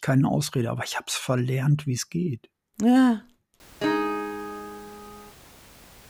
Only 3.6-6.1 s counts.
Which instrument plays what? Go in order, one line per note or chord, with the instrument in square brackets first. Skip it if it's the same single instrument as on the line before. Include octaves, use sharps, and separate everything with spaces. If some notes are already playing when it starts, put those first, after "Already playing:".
[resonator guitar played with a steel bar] G#3 D#4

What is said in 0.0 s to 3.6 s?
keine Ausrede, aber ich habe es verlernt, wie es geht. Ja.